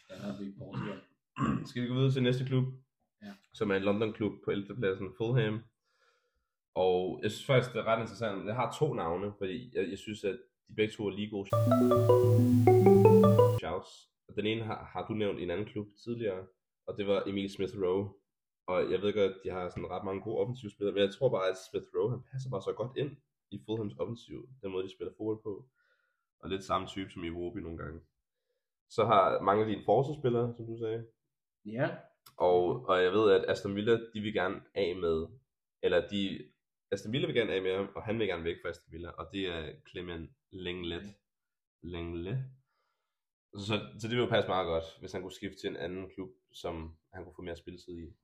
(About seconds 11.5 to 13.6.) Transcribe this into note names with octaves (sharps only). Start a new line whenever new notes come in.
A2 D5
B3 E5
F#4
A2 D5
F#4 B4
A2
B3
A2
A2 F#4
G3
G4
A2
G3 A4
A2 D5
A2 B4